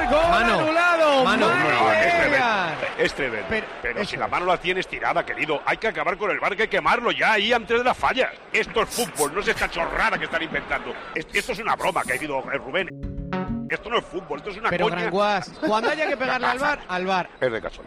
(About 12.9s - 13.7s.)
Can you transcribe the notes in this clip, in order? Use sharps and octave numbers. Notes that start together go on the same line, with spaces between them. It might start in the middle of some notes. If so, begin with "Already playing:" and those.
Already playing: C#3
F#3
F3
F#3
A#3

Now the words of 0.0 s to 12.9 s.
mano, anulado. mano. No, es tremendo. Es tremendo. Pero, Pero- si la mano la tienes tirada, querido, hay que acabar con el bar, que hay que quemarlo ya ahí antes de la falla. Esto es fútbol, no es esta chorrada que están inventando. Es- esto es una broma que ha ido eh, Rubén.